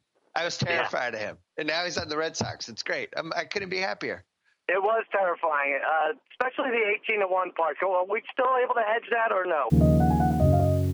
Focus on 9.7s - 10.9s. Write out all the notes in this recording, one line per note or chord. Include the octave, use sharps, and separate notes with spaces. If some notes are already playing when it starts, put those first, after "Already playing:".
Already playing: D#2 C#3 F3 A#3
D#5
F#5
G#5
F#5
F#5
F#2 C#3 F#3 C#4 D#5
F5
D#5